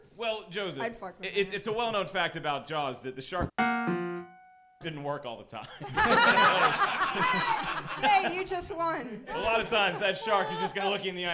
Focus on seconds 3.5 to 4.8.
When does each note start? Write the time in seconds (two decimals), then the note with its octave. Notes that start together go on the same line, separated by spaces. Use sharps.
3.58 A#3 F#5
3.87 F3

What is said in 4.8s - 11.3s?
didn't work all the time. hey, you just won. a lot of times, that shark is just going to look you in the eye